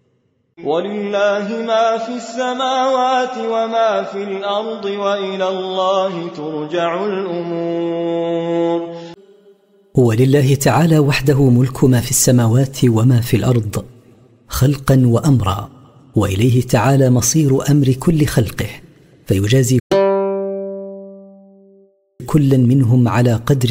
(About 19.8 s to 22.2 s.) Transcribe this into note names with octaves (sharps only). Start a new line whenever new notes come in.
G3